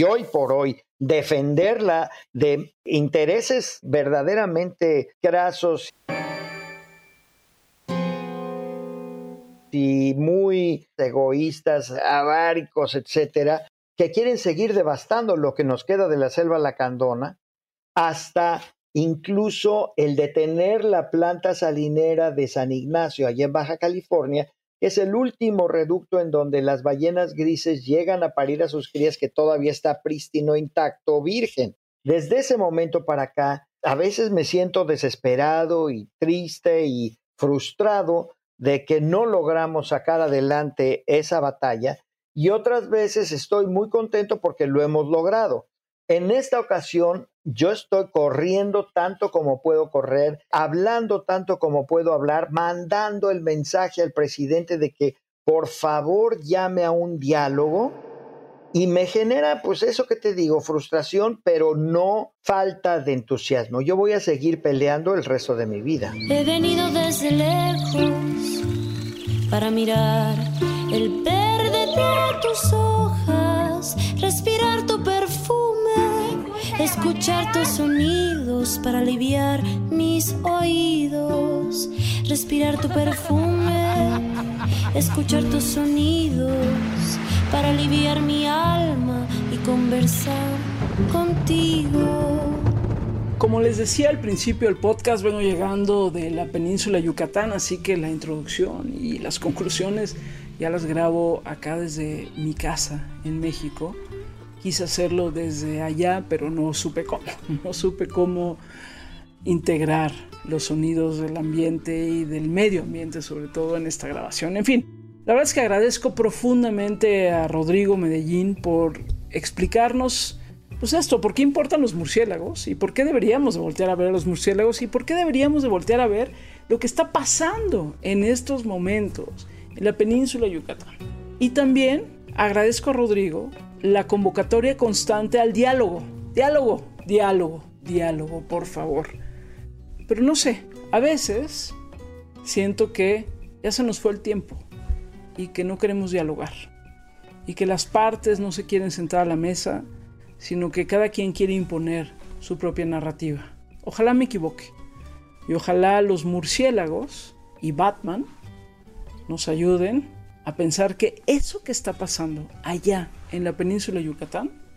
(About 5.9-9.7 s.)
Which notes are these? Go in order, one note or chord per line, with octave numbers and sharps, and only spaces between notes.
D#3 E3 D4 G4 A4 C#5 D7
F3 B3 C4 G#4